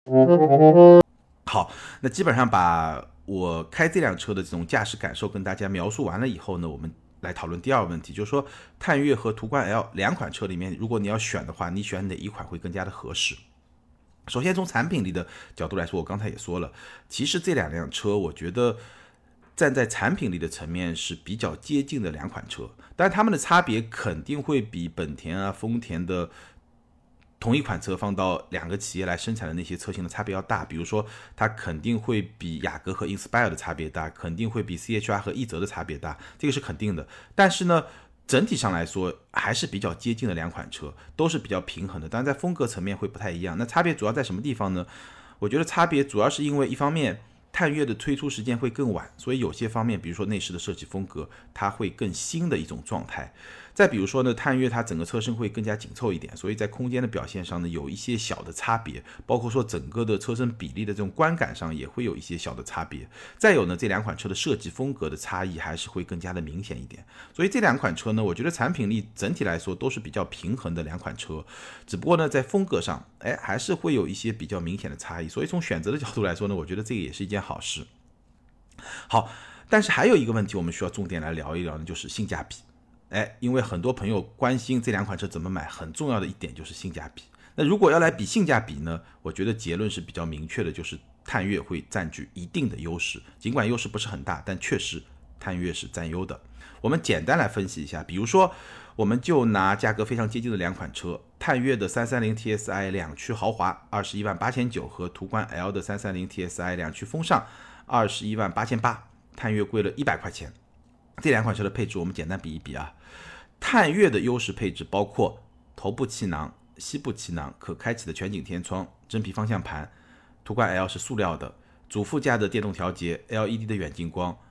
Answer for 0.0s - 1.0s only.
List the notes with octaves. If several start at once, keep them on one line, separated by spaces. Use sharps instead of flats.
C3
F3
D#3
C#3
D#3
F3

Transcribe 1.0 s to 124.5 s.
好，那基本上把我开这辆车的这种驾驶感受跟大家描述完了以后呢，我们来讨论第二个问题，就是说 探岳和途观 L 两款车里面，如果你要选的话，你选哪一款会更加的合适？首先从产品力的角度来说，我刚才也说了，其实这两辆车，我觉得。站在产品力的层面是比较接近的两款车，但它们的差别肯定会比本田啊、丰田的同一款车放到两个企业来生产的那些车型的差别要大。比如说，它肯定会比雅阁和 Inspire 的差别大，肯定会比 CHR 和奕泽的差别大，这个是肯定的。但是呢，整体上来说还是比较接近的两款车，都是比较平衡的。但是在风格层面会不太一样。那差别主要在什么地方呢？我觉得差别主要是因为一方面。探岳的推出时间会更晚，所以有些方面，比如说内饰的设计风格，它会更新的一种状态。再比如说呢，探岳它整个车身会更加紧凑一点，所以在空间的表现上呢，有一些小的差别，包括说整个的车身比例的这种观感上也会有一些小的差别。再有呢，这两款车的设计风格的差异还是会更加的明显一点。所以这两款车呢，我觉得产品力整体来说都是比较平衡的两款车，只不过呢，在风格上，哎，还是会有一些比较明显的差异。所以从选择的角度来说呢，我觉得这个也是一件好事。好，但是还有一个问题，我们需要重点来聊一聊呢，就是性价比。哎，因为很多朋友关心这两款车怎么买，很重要的一点就是性价比。那如果要来比性价比呢，我觉得结论是比较明确的，就是探岳会占据一定的优势，尽管优势不是很大，但确实探岳是占优的。我们简单来分析一下，比如说，我们就拿价格非常接近的两款车，探岳的三三零 TSI 两驱豪华二十一万八千九和途观 L 的三三零 TSI 两驱风尚 二十一万八千八，探岳贵了一百块钱。这两款车的配置我们简单比一比啊，探岳的优势配置包括头部气囊、膝部气囊、可开启的全景天窗、真皮方向盘，途观 L 是塑料的，主副驾的电动调节、LED 的远近光，